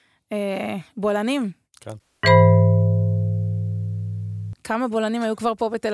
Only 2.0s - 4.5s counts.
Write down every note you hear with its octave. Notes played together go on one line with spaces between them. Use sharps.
G#2 E3 C5 B5